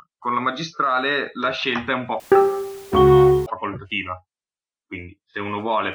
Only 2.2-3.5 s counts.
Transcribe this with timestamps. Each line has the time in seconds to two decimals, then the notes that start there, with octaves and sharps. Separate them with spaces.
2.32 G4 E6
2.93 C#2 F#4 C#6 G7